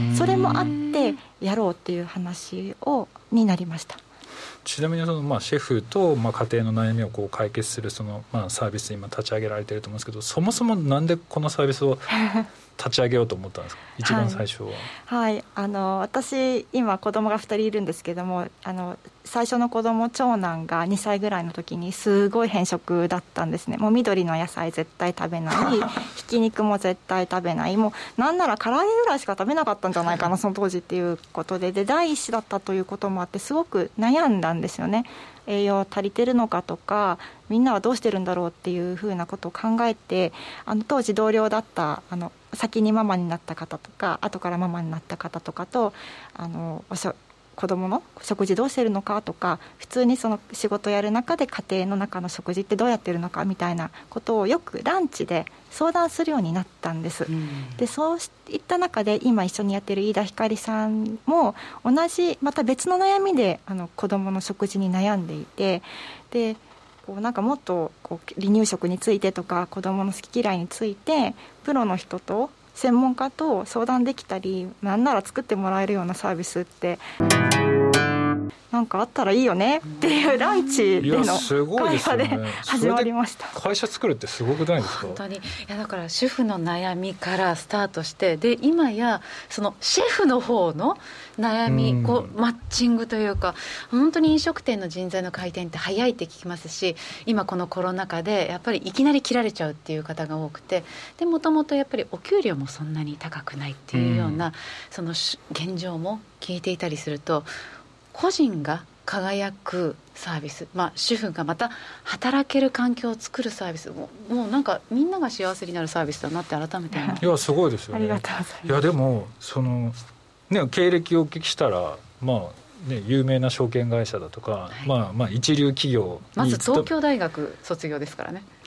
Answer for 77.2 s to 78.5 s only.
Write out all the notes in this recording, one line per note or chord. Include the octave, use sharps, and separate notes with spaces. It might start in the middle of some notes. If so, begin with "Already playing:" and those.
Already playing: G#2 E3 G3 B3 E4
B2
C#3
D3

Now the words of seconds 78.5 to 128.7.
なんかあったらいいよねっていうランチでの会話で始まりました、会社作るってすごくないですか？本当に。いやだから主婦の悩みからスタートしてで今やそのシェフの方の悩み、こうマッチングというか本当に飲食店の人材の回転って早いって聞きますし今このコロナ禍でやっぱりいきなり切られちゃうっていう方が多くてでもともとやっぱりお給料もそんなに高くないっていうような、その現状も聞いていたりすると個人が輝くサービス、まあ、主婦がまた働ける環境を作るサービスももうなんかみんなが幸せになるサービスだなって改めていやすごいですよね。ありがとうございます。いやでもその、ね、経歴をお聞きしたらまあね、有名な証券会社だとか、はい、まあ、まあ一流企業まず東京大学卒業ですからね。